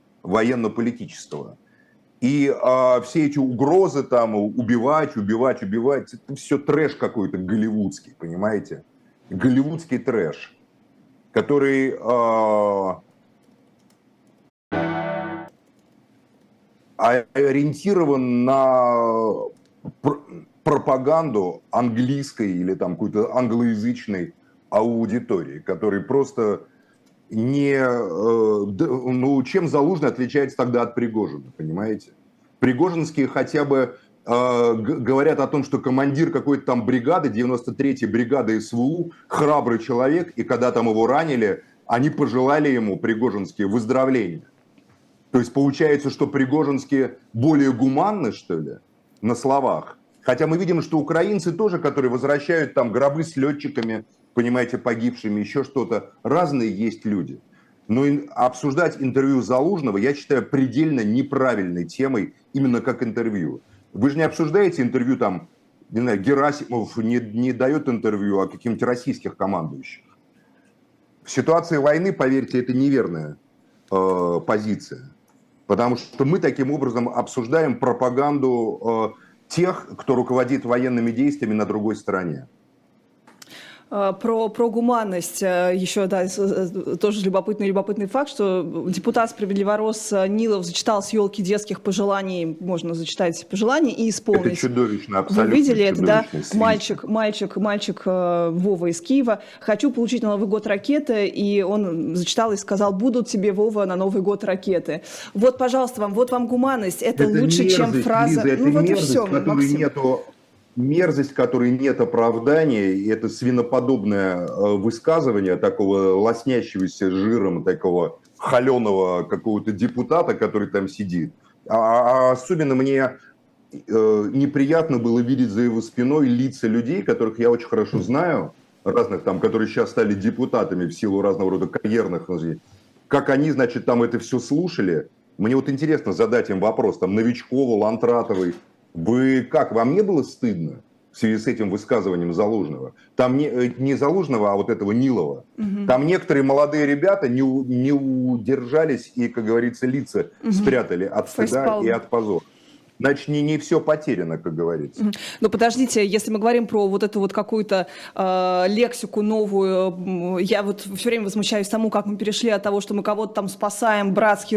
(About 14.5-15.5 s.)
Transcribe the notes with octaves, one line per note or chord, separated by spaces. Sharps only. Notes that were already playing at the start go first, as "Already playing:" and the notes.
G1 E3 D5 F#5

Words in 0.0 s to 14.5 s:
военно-политического. И а, все эти угрозы там убивать, убивать, убивать, это все трэш какой-то голливудский, понимаете? Голливудский трэш, который а,